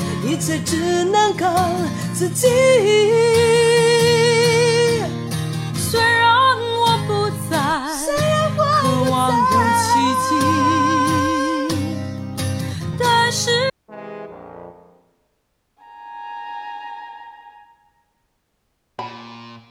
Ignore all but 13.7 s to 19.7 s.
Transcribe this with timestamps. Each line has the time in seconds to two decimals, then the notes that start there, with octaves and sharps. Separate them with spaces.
13.89 C3 E3 G#3
14.28 A#1 F2
15.83 G#5 A#5
18.99 A#2 B5